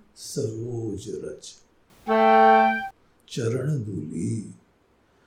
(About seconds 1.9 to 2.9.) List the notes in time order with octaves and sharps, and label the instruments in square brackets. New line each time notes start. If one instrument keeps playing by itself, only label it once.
[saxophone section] A3 [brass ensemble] G5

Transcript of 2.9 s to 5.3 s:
चरण धूली